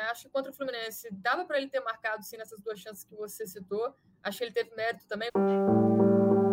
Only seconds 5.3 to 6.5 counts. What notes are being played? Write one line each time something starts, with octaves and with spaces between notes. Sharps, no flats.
G3
A2
G3
G3